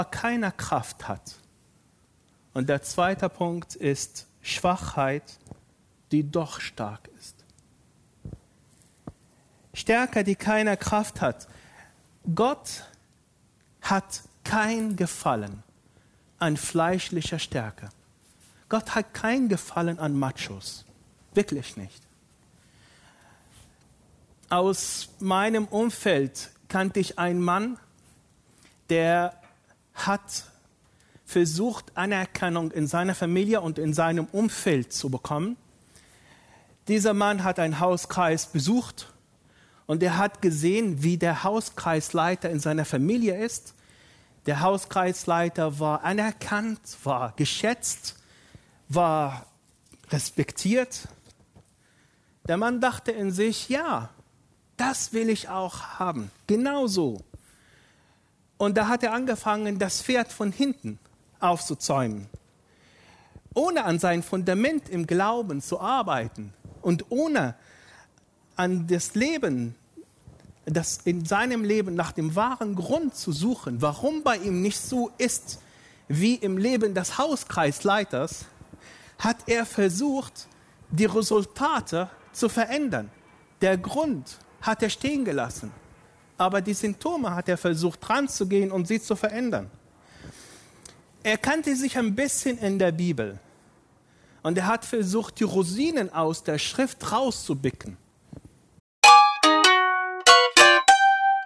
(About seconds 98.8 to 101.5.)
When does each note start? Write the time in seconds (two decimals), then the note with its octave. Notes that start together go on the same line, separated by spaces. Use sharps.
99.04 G#5 B5 D6
99.43 D#4 G#4
99.64 F#4
100.27 B4 F5 C#6
100.57 F4 C#5 D5 G5
100.88 G5